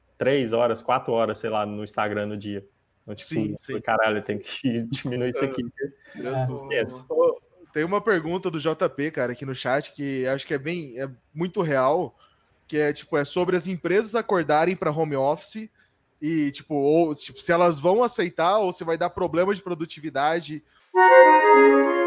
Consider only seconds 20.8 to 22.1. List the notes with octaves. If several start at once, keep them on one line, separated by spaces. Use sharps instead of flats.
F#4 A#5
C5
D#4
G#4
C#4
C#5
F4 C6